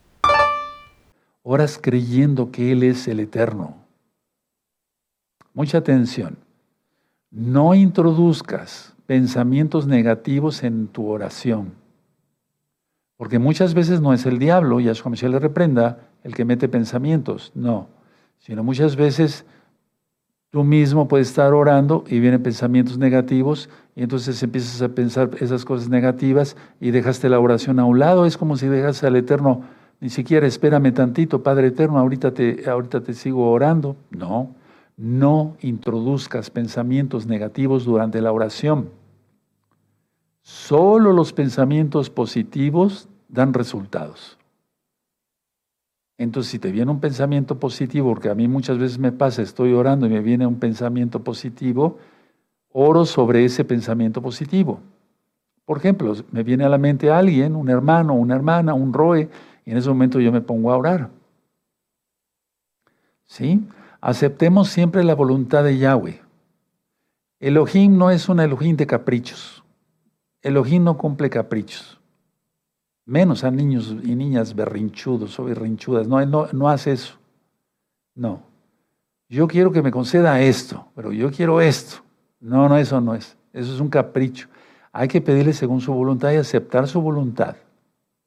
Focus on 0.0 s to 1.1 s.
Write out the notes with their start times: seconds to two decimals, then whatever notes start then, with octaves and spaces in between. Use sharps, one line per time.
0.24 D6
0.29 D5
0.34 A5
0.39 D5